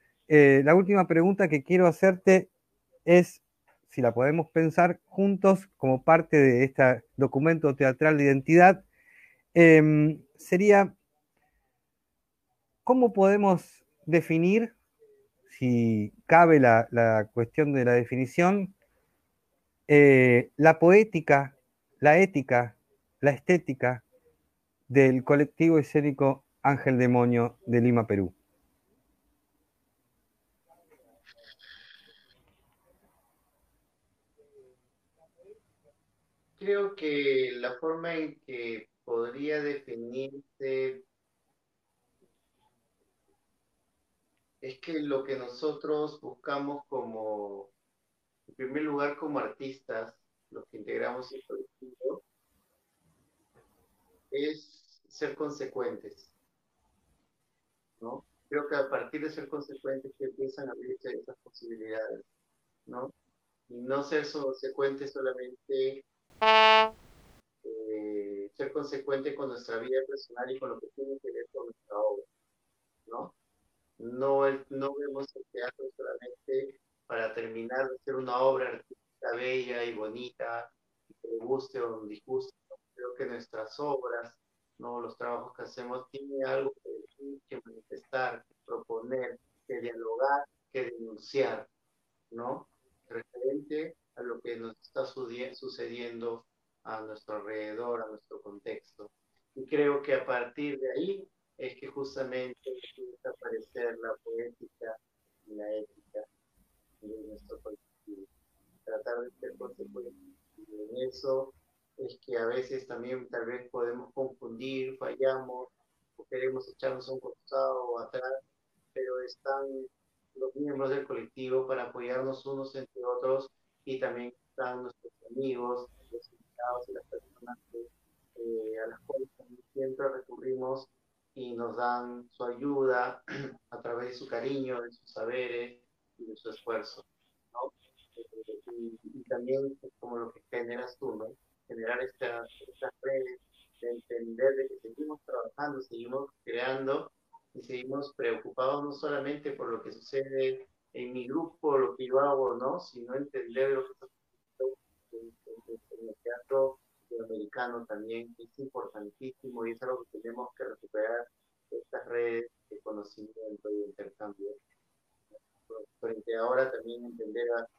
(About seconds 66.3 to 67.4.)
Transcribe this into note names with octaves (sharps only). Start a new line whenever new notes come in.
A3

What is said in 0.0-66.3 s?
Eh, la última pregunta que quiero hacerte es si la podemos pensar juntos como parte de este documento teatral de identidad, em, sería, ¿cómo podemos definir si cabe la, cuestión de la definición, eh, la poética, la ética, la estética del colectivo escénico Ángel Demonio de Lima, Perú. Creo que la forma en que podría definirse es que lo que nosotros buscamos como, en primer lugar, como artistas, los que integramos el colectivo, es ser consecuentes. ¿no? Creo que a partir de ser consecuentes que empiezan a abrirse esas posibilidades, ¿no? Y no ser consecuentes solamente,